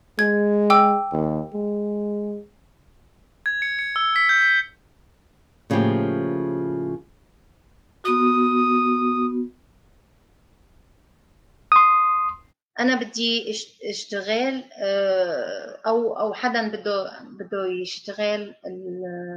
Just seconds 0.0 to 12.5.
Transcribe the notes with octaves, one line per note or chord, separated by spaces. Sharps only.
G#3 G#6
G5 D6 E6
D#2
G#3
G#6
C#7
C#7
E6
B6
G6
B6
A2 C#3 F3 A#3 G4
B3 F#4 D#6
C6 D#6